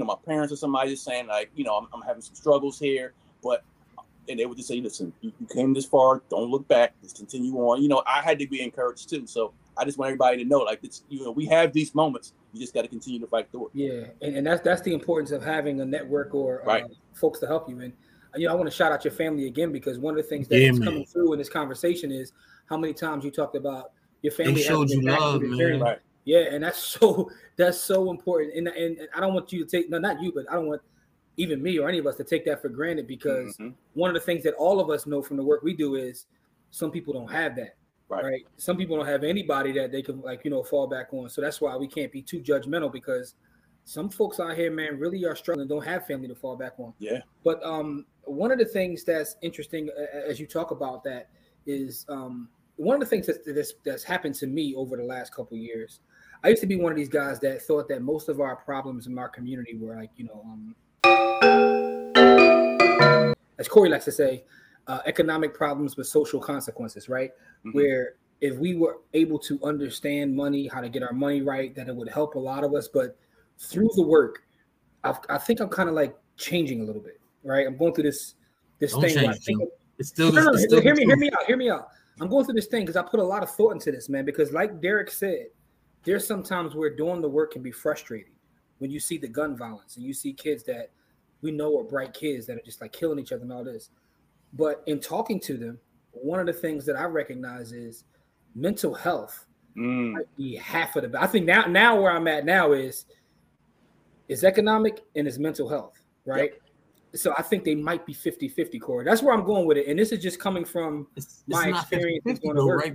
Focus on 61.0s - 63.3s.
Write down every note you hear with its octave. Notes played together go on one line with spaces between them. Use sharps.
F4 C#5 G5 D6
A#3 G#4 B4 G5
B3 G4 A#4 C5 D#5 F#5
F4 E5
F4 F#4 D5 F5
D3 A3 D#5